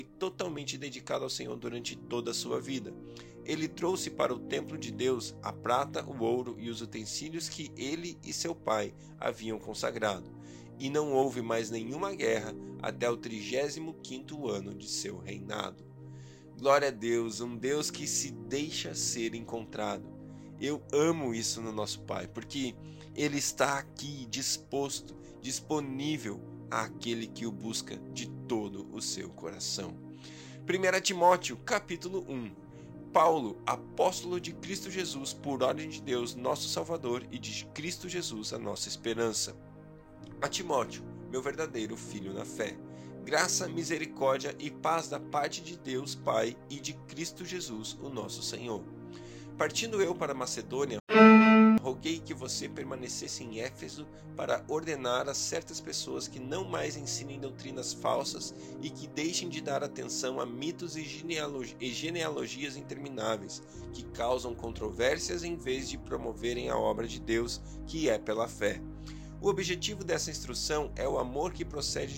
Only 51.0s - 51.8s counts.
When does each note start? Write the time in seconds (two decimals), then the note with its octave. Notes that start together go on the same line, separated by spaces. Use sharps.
51.10 A3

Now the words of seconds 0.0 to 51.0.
totalmente dedicado ao Senhor durante toda a sua vida. Ele trouxe para o templo de Deus a prata, o ouro e os utensílios que ele e seu pai haviam consagrado. E não houve mais nenhuma guerra até o trigésimo quinto ano de seu reinado. Glória a Deus, um Deus que se deixa ser encontrado. Eu amo isso no nosso Pai, porque Ele está aqui disposto disponível àquele que o busca de todo o seu coração. 1 Timóteo, capítulo 1. Paulo, apóstolo de Cristo Jesus, por ordem de Deus, nosso Salvador, e de Cristo Jesus, a nossa esperança. A Timóteo, meu verdadeiro filho na fé. Graça, misericórdia e paz da parte de Deus Pai e de Cristo Jesus, o nosso Senhor Partindo eu para Macedônia,